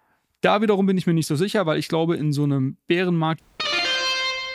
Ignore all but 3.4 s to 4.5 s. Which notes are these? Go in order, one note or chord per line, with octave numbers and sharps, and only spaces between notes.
D#5
D5
F4
F5
C5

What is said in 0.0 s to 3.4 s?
Da wiederum bin ich mir nicht so sicher, weil ich glaube, in so einem Bärenmarkt,